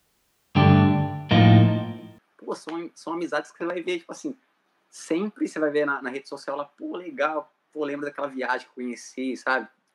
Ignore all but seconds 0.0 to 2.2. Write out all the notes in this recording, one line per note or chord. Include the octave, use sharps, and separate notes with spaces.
G2 D3 A3 D4 G4
A2 F3 A#3 D#4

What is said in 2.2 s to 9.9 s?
pô, são, são amizades que você vai ver, tipo assim, sempre você vai ver na, na rede social lá, pô, legal, pô, lembra daquela viagem que eu conheci, sabe?